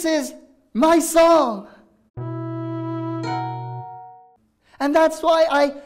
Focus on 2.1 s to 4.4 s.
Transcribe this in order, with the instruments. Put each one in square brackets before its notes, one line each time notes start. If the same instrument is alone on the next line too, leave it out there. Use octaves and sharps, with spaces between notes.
[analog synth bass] B2 [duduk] E4
[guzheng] A#4 F#5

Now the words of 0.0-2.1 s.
is my song.